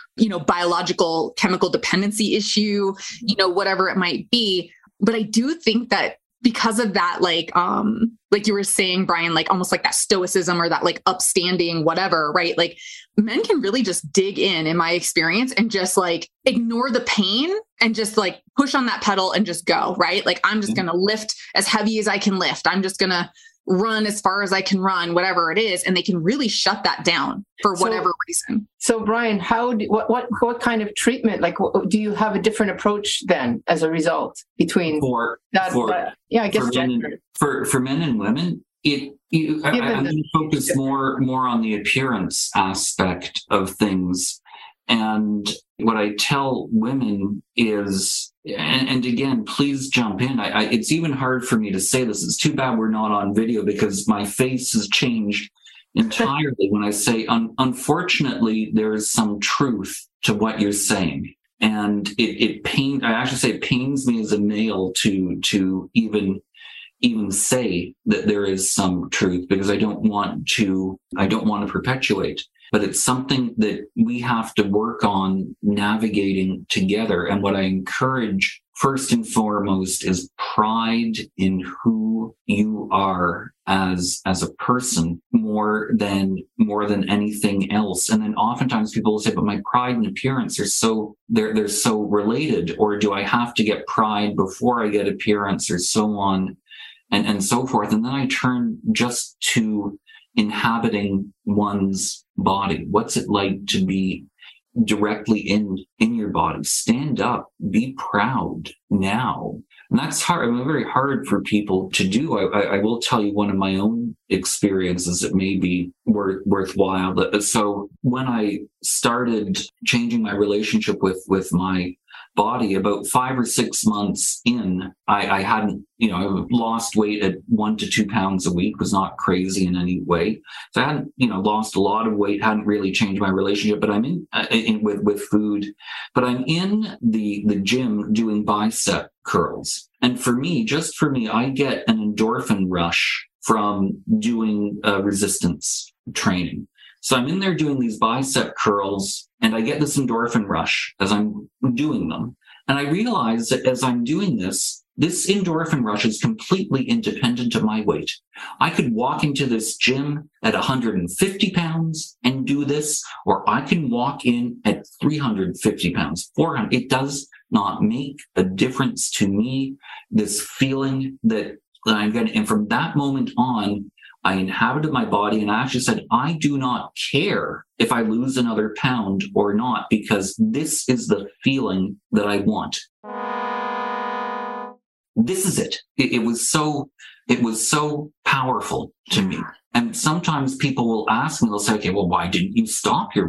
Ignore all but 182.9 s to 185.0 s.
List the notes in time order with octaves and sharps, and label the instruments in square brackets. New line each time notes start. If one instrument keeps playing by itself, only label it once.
[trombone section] G#3 A#3 B3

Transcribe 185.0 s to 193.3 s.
This is it. It, it was so, it was so powerful to me. And sometimes people will ask me, they'll say, okay, well, why didn't you stop your